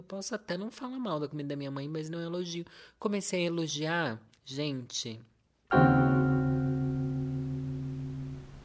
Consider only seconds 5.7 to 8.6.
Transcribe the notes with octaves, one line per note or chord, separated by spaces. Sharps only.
D#2 C#3 C4 F#4 G5 F6